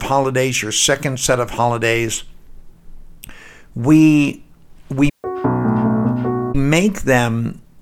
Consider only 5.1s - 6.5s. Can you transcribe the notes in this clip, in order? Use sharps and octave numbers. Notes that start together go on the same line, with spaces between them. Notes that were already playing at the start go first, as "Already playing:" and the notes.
F#4
B1
A2
A3
B2
F#4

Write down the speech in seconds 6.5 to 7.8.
make them